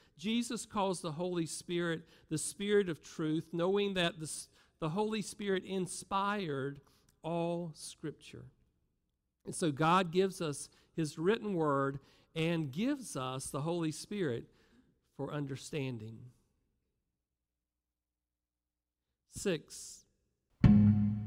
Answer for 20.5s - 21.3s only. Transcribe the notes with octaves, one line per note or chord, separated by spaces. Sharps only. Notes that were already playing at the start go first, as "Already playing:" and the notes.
G#2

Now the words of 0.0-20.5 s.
Jesus calls the Holy Spirit the Spirit of truth, knowing that the, the Holy Spirit inspired all Scripture. And so God gives us His written word and gives us the Holy Spirit for understanding. Six,